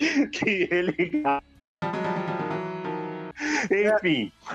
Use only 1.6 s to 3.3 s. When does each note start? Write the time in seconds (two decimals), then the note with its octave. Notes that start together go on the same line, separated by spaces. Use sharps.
1.82 F3 G3
1.93 F#3 G#3
2.04 F3 G3
2.16 F3 G3
2.27 F3 G3
2.39 D#3 F3
2.50 E3 F#3
2.84 D#3 F3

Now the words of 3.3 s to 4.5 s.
Enfim.